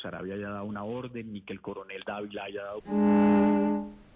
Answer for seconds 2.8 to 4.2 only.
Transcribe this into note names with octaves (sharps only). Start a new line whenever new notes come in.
G#3 D4